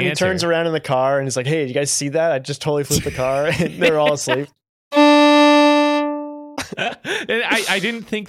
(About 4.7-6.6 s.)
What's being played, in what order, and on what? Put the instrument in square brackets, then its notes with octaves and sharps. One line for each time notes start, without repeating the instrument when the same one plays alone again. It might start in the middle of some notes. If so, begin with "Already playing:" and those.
[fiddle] D4